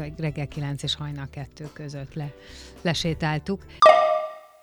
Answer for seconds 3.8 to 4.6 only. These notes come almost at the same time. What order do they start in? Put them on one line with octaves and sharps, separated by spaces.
D6 D#5 F5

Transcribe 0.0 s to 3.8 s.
reggel 9 és hajnal 2 között le, lesétáltuk,